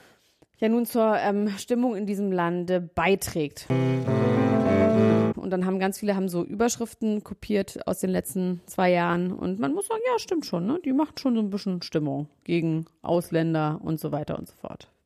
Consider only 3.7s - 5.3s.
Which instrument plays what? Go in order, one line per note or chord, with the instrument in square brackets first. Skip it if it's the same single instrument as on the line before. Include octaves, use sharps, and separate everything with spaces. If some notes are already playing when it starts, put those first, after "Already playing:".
Already playing: [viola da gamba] C3 [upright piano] E3
[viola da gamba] A2 [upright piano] C3
[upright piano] B3
C4
A3
[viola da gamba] G2 [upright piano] A3
[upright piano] A3
[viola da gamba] A2 [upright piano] G3
[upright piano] E3